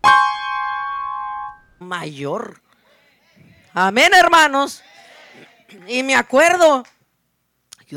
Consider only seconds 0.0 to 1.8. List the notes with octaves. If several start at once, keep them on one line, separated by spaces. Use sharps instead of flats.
G#5 C6 C#6 G6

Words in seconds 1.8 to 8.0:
mayor. Amén, hermanos. Y me acuerdo que